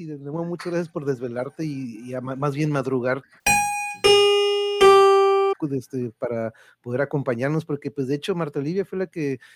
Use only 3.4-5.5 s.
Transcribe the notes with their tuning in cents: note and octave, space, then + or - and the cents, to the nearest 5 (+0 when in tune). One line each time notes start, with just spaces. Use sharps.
G#5 -20
G#4 -35
G4 +0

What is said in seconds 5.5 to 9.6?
este, para poder acompañarnos, porque pues de hecho Marta Olivia fue la que